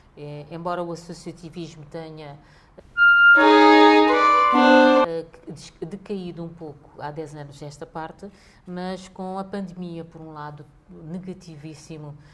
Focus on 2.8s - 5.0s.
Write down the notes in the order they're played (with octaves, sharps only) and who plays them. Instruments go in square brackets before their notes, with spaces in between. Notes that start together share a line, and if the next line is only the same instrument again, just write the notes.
[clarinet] F6
[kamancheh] D#4 G#4 [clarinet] C#5
[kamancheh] B4 D5 [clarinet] C6
[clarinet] B3 [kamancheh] D4 C5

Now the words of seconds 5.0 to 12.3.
des- decaído um pouco há 10 anos esta parte, mas com a pandemia, por um lado, negativíssimo